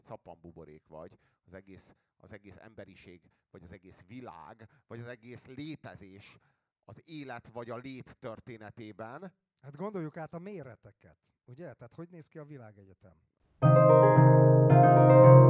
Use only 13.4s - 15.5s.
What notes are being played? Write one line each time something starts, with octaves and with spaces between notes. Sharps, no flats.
C3 D#3 D#5
C5
A#4
G#4
C3 D#3
C3 D#3 F4
D#4
A#4
C5
C3 D#3 C#5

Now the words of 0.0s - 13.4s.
szappanbuborék vagy, az egész, az egész emberiség, vagy az egész világ, vagy az egész létezés az élet vagy a lét történetében. Hát gondoljuk át a méreteket, ugye? Tehát hogy néz ki a világegyetem?